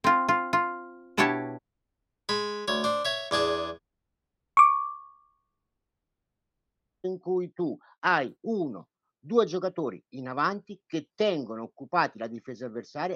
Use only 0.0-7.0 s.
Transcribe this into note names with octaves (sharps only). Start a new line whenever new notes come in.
C4 F4
F4
F4
B2 D4 E4 G4 C#5 A5
G#3 B5
D2 C#5
D4 C5
C#5 E5
E2 D4 G#4 A5
C#6 D6